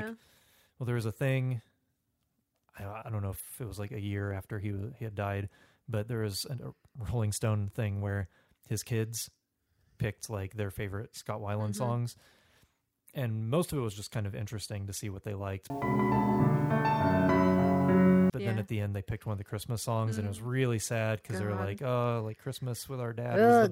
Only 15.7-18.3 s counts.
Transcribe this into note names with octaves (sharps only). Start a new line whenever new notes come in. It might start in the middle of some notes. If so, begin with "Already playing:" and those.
Already playing: C#3 A5
E1 B5
B5
E1 A5
D3
A3
A5
F#2
F#3 B5
C#3
F#3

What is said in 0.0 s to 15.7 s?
like well, there was a thing. I, I don't know if it was like a year after he he had died, but there was a Rolling Stone thing where his kids picked like their favorite Scott Weiland Mhm. songs, and most of it was just kind of interesting to see what they liked.